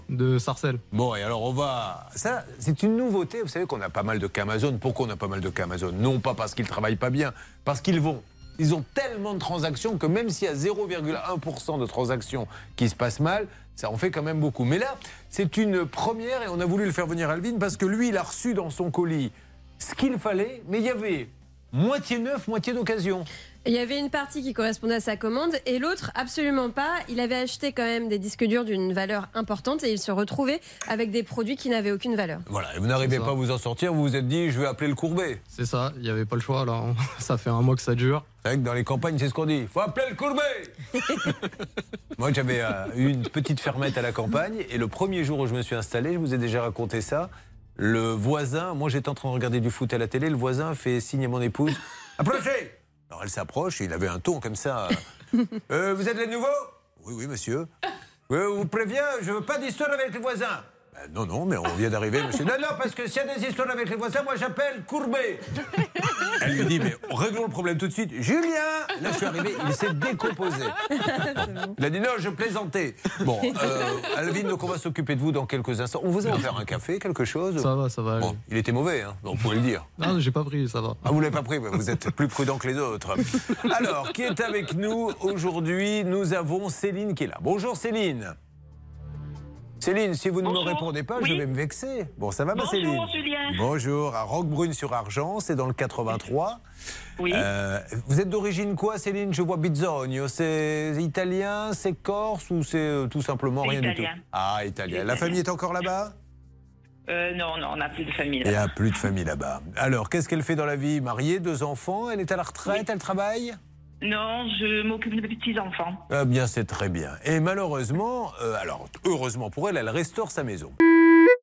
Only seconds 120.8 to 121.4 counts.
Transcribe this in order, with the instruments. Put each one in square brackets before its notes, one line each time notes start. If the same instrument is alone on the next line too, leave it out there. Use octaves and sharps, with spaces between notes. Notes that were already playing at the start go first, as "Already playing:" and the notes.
Already playing: [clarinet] E4
B4